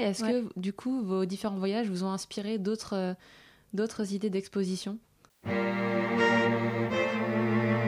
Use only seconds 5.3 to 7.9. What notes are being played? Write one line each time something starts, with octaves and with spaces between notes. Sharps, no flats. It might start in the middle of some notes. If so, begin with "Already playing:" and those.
A#2 G3 A#3
A#4
A#2 A3 C5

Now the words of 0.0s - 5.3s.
est-ce Ouais. que du coup vos différents voyages vous ont inspiré d'autres euh, d'autres idées d'exposition?